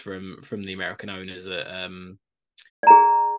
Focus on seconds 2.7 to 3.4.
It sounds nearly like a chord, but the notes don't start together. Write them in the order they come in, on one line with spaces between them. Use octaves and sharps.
D5 A#5 G#4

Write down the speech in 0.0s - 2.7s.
from from the American owners at um,